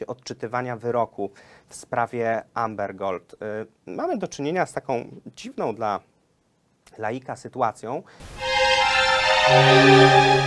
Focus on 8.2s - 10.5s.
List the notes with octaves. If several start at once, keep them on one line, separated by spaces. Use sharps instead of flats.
C5 G#5 A#5 C6 G6
G5 A5 E6 F6 A6
C5 D#5 F#5 A5 A#5
C#3 G4 D#5 G5 G#5 A6
G#5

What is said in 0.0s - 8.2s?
odczytywania wyroku w sprawie Amber Gold. E, Mamy do czynienia z taką dziwną dla laika sytuacją